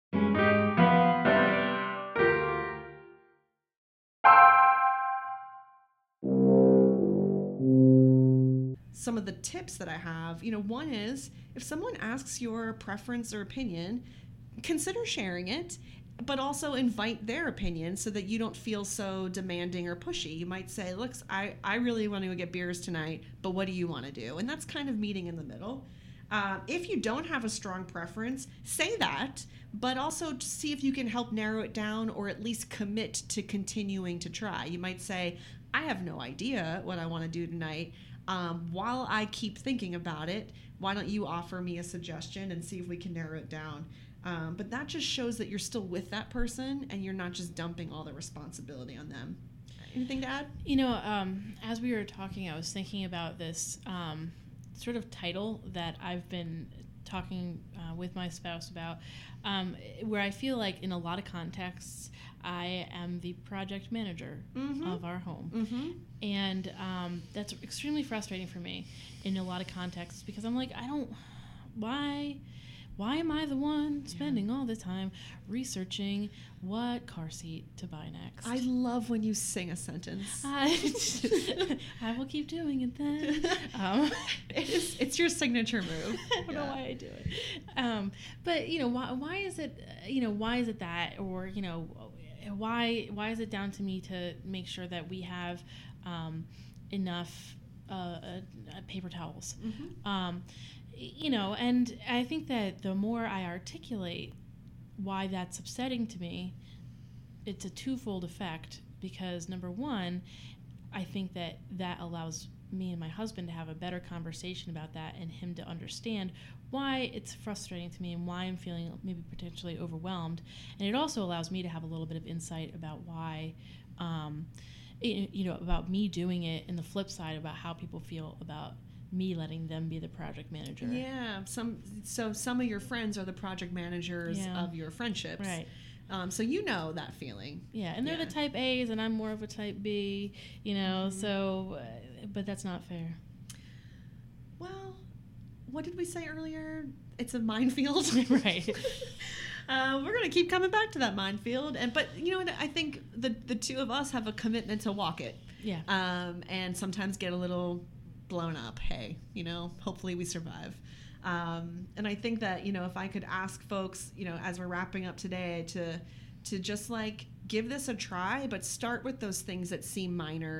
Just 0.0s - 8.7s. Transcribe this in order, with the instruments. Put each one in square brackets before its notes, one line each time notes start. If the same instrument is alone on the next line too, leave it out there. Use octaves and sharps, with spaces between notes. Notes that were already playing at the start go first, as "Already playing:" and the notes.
[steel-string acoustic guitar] G3 G#3 C#4
[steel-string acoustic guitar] G#2 [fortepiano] D#4 G4
[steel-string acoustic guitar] F3 F5 [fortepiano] B3 B4
[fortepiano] C3 G3 D4 [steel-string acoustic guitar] B3
[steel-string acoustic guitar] D5
[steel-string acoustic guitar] D2 F4 [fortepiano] G4 A#4
[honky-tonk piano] F5 G5 C6 E6
[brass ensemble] C2
G1
C3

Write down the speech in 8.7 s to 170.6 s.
some of the tips that i have you know one is if someone asks your preference or opinion consider sharing it but also invite their opinion so that you don't feel so demanding or pushy. You might say, "Look, I, I really want to go get beers tonight, but what do you want to do?" And that's kind of meeting in the middle. Uh, if you don't have a strong preference, say that, but also to see if you can help narrow it down or at least commit to continuing to try. You might say, "I have no idea what I want to do tonight." Um, while I keep thinking about it, why don't you offer me a suggestion and see if we can narrow it down? Um, but that just shows that you're still with that person and you're not just dumping all the responsibility on them. Anything to add? You know, um, as we were talking, I was thinking about this um, sort of title that I've been talking uh, with my spouse about, um, where I feel like in a lot of contexts, I am the project manager Mhm. of our home. Mm-hmm. And um, that's extremely frustrating for me in a lot of contexts because I'm like, I don't, why? Why am I the one spending all the time researching what car seat to buy next? I love when you sing a sentence. I, I will keep doing it then. Um, it is, it's your signature move. I don't know why I do it. Um, but you know, why, why is it? You know, why is it that, or you know, why why is it down to me to make sure that we have um, enough uh, uh, paper towels? Mhm. You know, and I think that the more I articulate why that's upsetting to me, it's a twofold effect because number one, I think that that allows me and my husband to have a better conversation about that and him to understand why it's frustrating to me and why I'm feeling maybe potentially overwhelmed. And it also allows me to have a little bit of insight about why, um, you know, about me doing it and the flip side about how people feel about me letting them be the project manager. Yeah, some so some of your friends are the project managers Yeah. of your friendships. Right. Um, so you know that feeling. Yeah, and they're Yeah. the type A's, and I'm more of a type B, you know. Mhm. So, uh, but that's not fair. Well, what did we say earlier? It's a minefield. Right. Uh, we're gonna keep coming back to that minefield, and but you know what? I think the the two of us have a commitment to walk it, Yeah. um, and sometimes get a little blown up. Hey, you know, hopefully we survive. Um, and I think that you know if I could ask folks, you know, as we're wrapping up today, to to just like give this a try, but start with those things that seem minor